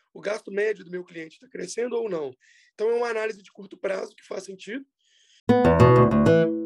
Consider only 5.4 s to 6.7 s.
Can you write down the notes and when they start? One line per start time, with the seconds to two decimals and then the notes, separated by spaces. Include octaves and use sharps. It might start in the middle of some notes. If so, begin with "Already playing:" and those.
5.49 B3
5.65 E2
5.80 B2
5.96 D2
6.11 D2
6.26 E3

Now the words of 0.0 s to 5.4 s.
O gasto médio do meu cliente está crescendo ou não? Então, é uma análise de curto prazo que faz sentido.